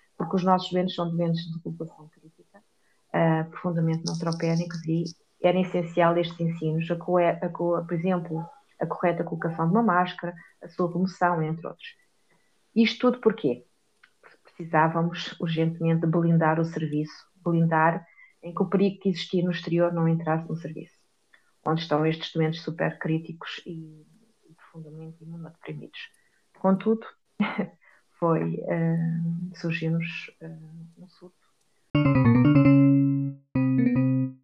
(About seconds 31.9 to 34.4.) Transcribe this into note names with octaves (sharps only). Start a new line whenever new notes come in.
D3 D4
C#3 C#4
C3 C4
A#2 A#3
B2 B3
D3 D4
C#3 C#4
C#3 C#4
C3 C4
A#3
B3
C3 C4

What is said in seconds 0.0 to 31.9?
porque os nossos doentes são doentes de população uh, profundamente neutropénicos, e era essencial estes ensinos, a, a, a, por exemplo, a correta colocação de uma máscara, a sua remoção, entre outros. Isto tudo porquê? Precisávamos urgentemente blindar o serviço, blindar em que o perigo que existia no exterior não entrasse no serviço, onde estão estes doentes supercríticos e, e profundamente imunodeprimidos. Contudo, foi, uh, surgiu-nos uh, um surto